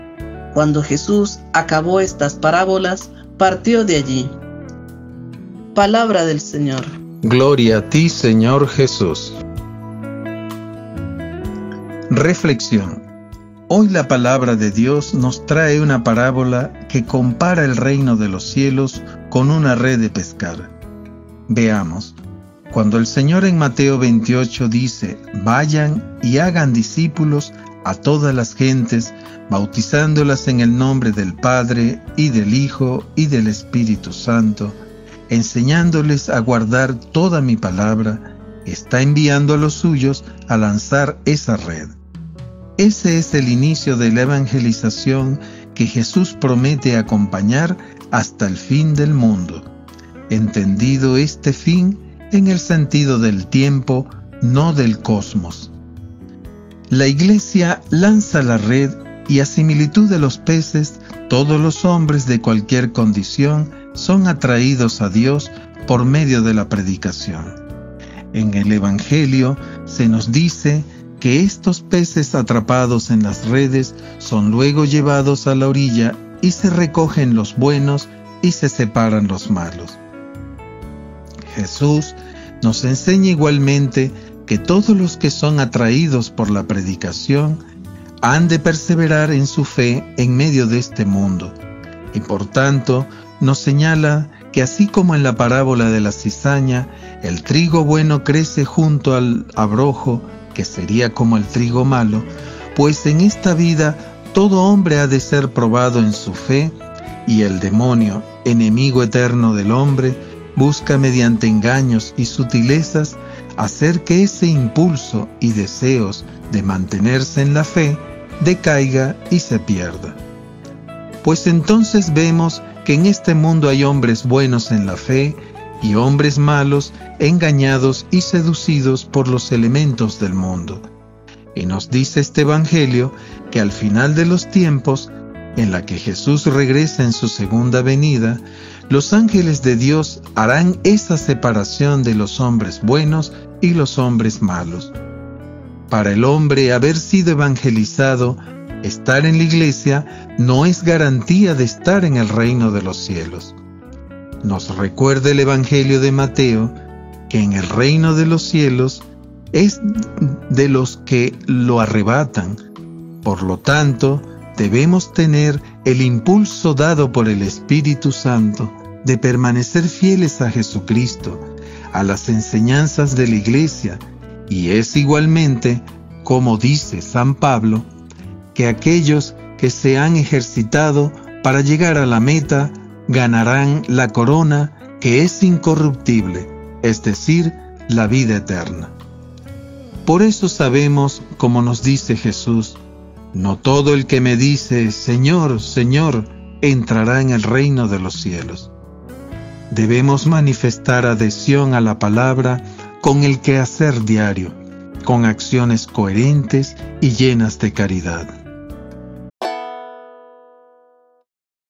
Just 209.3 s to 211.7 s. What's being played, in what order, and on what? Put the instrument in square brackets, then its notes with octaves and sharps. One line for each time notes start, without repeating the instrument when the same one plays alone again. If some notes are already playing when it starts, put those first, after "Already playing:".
[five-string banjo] B3 D4 E4 A4 F#5